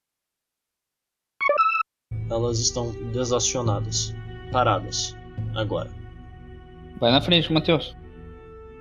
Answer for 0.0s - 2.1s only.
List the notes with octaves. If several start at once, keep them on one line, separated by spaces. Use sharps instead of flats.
C#6
D5
E6